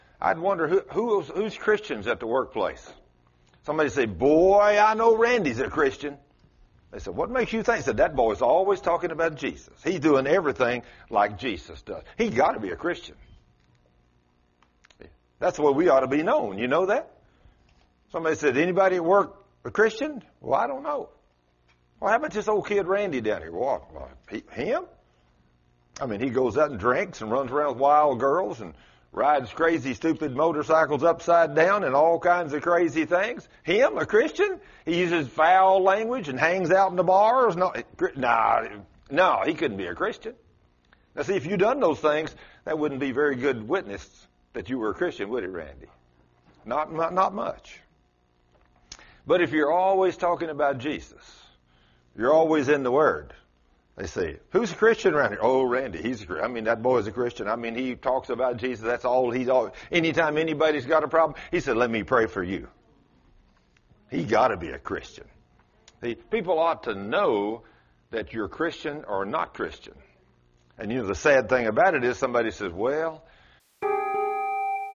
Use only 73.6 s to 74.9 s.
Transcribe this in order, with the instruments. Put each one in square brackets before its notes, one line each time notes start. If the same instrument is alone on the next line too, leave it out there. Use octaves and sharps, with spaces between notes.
[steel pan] G4 G#4 [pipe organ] G5
[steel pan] G#4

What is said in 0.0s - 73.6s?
I'd wonder who, who's, who's Christians at the workplace. Somebody say, boy, I know Randy's a Christian. They said, what makes you think? Said, that boy's always talking about Jesus. He's doing everything like Jesus does. He's got to be a Christian. That's the way we ought to be known. You know that? Somebody said, anybody at work a Christian? Well, I don't know. Well, how about this old kid Randy down here? Well, uh, he, him? I mean, he goes out and drinks and runs around with wild girls and rides crazy, stupid motorcycles upside down and all kinds of crazy things. Him, a Christian? He uses foul language and hangs out in the bars? No, nah, no, he couldn't be a Christian. Now, see, if you'd done those things, that wouldn't be very good witness that you were a Christian, would it, Randy? Not, not, not much. But if you're always talking about Jesus, you're always in the Word. They say, who's a Christian around here? Oh, Randy, he's a I mean, that boy's a Christian. I mean, he talks about Jesus. That's all he's all. Anytime anybody's got a problem, he said, let me pray for you. He got to be a Christian. See, people ought to know that you're Christian or not Christian. And you know, the sad thing about it is somebody says, well,